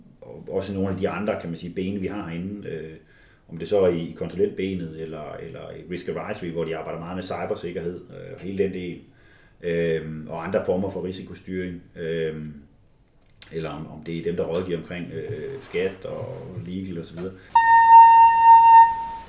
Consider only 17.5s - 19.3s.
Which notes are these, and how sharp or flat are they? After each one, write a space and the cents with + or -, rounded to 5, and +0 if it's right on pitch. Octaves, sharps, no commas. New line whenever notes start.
A#5 -30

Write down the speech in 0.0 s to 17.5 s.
og også nogle af de andre, kan man sige, ben, vi har herinde, øh, om det så er i konsulentbenet eller, eller i Risk Advisory, hvor de arbejder meget med cybersikkerhed øh, og hele den del, øh, og andre former for risikostyring, øh, eller om, om det er dem, der rådgiver omkring øh, skat og legal osv.